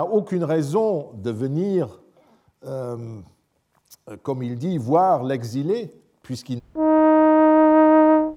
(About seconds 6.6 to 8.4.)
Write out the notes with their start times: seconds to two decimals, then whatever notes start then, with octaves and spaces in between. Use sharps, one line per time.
6.78 D#4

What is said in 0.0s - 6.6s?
aucune raison de venir, euh, comme il dit, voir l'exilé, puisqu'il